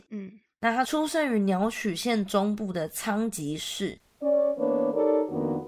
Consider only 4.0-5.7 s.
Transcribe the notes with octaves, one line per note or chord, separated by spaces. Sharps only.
C#4 D5
E3 A#3 B3 D4 B4 C#5
D#4 G4 A4 A#4 C#5 D5
F2 D#3 A#3 B3 D4 F#4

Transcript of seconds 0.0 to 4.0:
嗯。那他出生于鸟取县中部的仓吉市。